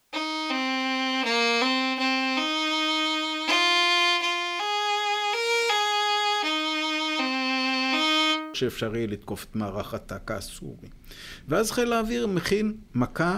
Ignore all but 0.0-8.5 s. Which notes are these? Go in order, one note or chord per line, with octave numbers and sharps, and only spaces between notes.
D#4
C4
A#3
C4
C4
D#4
F4
F4
G#4
A#4
G#4
D#4
C4
D#4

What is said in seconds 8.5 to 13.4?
שאפשר יהיה לתקוף את מערך הטקה הסורי. ואז חיל האוויר מכין מכה.